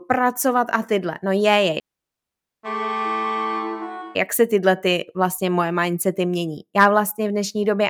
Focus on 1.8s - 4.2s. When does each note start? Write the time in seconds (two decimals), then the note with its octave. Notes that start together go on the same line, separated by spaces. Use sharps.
2.65 A3 G4 G#4 C6 C#6
3.03 E4
3.81 F#4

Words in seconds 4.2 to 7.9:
jak se tyhle ty vlastně moje mindsety mění. Já vlastně v dnešní době